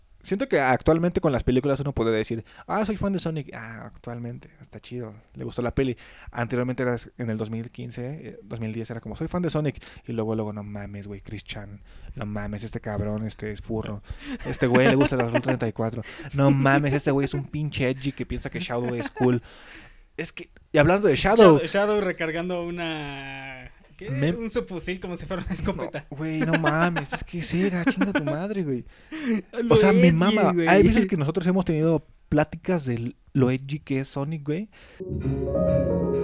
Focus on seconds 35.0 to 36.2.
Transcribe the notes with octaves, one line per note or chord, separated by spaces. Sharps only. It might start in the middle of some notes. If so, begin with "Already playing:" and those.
Already playing: F#3
C#2
C#3
F#3
C#5
F2 D#5
C#5
C#3
C#5
F3 A#4
G#4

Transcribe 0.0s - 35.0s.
siento que actualmente con las películas uno puede decir, ah, soy fan de Sonic, ah, actualmente, está chido, le gustó la peli. Anteriormente era en el 2015, eh, 2010 era como, soy fan de Sonic, y luego, luego, no mames, güey, Chris Chan, no mames, este cabrón, este es furro, este güey le gusta la Rule 34, no mames, este güey es un pinche edgy que piensa que Shadow es cool. Es que, y hablando de Shadow, Shadow, Shadow recargando una... ¿Qué? Me- Un subfusil como si fuera una escopeta. güey, no mames, es que Sega, chinga tu madre, güey. O sea, me mama. Hay veces que nosotros hemos tenido pláticas de lo edgy que es Sonic, güey.